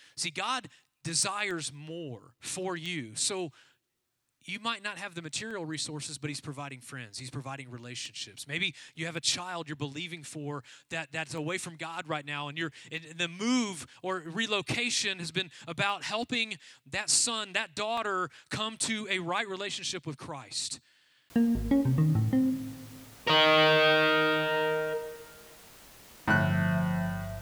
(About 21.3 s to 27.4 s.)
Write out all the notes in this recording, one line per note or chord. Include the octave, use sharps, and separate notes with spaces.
A#3
G#1
C#4
C3
D#3
A2
C4
A#4 D#5
G1 A2 F3 E5 F#6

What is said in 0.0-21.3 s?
See, God desires more for you. So you might not have the material resources, but he's providing friends. He's providing relationships. Maybe you have a child you're believing for that, that's away from God right now, and you're and the move or relocation has been about helping that son, that daughter come to a right relationship with Christ